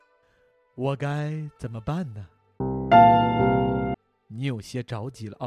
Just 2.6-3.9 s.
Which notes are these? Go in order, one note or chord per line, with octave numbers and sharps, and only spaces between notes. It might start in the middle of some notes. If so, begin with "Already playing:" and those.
Already playing: C2
A#2 F5 A5
C2